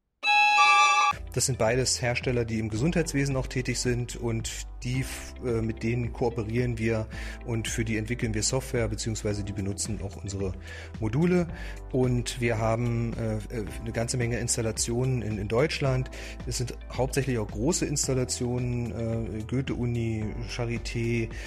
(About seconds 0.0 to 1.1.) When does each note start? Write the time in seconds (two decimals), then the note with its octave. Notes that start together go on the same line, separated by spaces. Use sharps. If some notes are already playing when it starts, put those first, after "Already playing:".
0.23 G#5 E6
0.57 D6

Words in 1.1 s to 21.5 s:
Das sind beides Hersteller, die im Gesundheitswesen auch tätig sind und die, äh, mit denen kooperieren wir und für die entwickeln wir Software beziehungsweise die benutzen auch unsere Module. Und wir haben äh, eine ganze Menge Installationen in, in Deutschland. Es sind hauptsächlich auch große Installationen, Goethe-Uni, Charité,